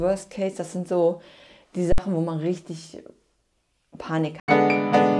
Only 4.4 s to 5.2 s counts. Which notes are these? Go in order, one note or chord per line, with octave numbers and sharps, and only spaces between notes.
D3 G#3 B3 D4 C#7
D7
D3 G#3 B3 D4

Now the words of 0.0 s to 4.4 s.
Worst Case, das sind so die Sachen, wo man richtig Panik